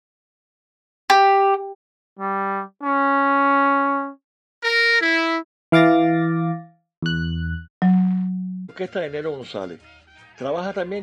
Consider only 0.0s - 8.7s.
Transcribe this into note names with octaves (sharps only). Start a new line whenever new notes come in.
G4
G3
C#4
A#4
E4
E3 F5 D6 A6 A#6
E2 F#6
F#3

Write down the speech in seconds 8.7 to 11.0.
orquesta de Nero González. Trabaja también